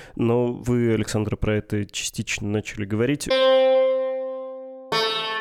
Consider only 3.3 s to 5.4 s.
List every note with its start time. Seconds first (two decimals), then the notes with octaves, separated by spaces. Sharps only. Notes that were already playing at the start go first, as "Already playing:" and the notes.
Already playing: C4
4.92 A3